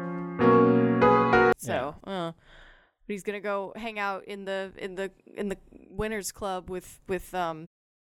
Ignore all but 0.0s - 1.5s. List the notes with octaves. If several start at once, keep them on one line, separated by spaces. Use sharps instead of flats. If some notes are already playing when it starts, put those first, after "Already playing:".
Already playing: F3 C#4
B2 F#3 A#3 C#4
G#4 B4
F#4 A#4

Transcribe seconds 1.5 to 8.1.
So, uh, but he's gonna go hang out in the in the in the winners club with with um